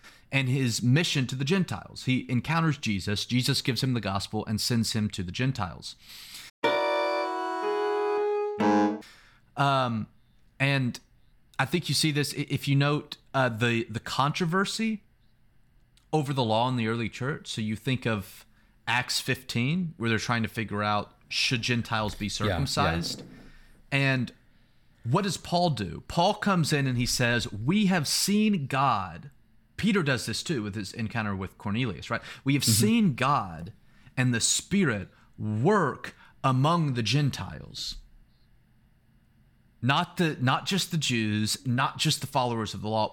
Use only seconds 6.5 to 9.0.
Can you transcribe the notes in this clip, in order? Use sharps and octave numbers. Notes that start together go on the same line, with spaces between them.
E4 F#4 A#4 D5 F#6
G#4
G#2 A3 D#4 B4